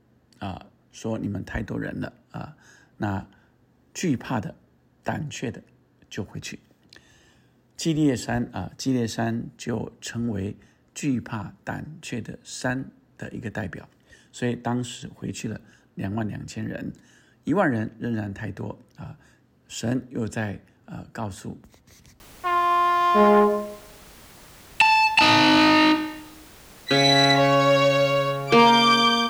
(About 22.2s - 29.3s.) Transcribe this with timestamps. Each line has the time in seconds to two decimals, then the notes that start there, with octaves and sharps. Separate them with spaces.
22.45 F4
23.16 G#3
24.81 A5
25.19 D#4 A5
26.91 C#3 B6
27.38 C#5
28.52 A#3 D6 G6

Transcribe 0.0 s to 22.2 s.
啊，说你们太多人了啊，那惧怕的、胆怯的就回去。基列山啊，基列山就成为惧怕、胆怯的山的一个代表，所以当时回去了两万两千人，一万人仍然太多啊。神又在呃告诉